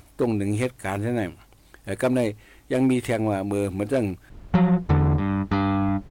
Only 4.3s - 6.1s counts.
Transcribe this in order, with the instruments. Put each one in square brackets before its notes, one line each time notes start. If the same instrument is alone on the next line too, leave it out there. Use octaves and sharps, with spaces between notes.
[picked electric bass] F3 F#3
E2 D3
G2
G2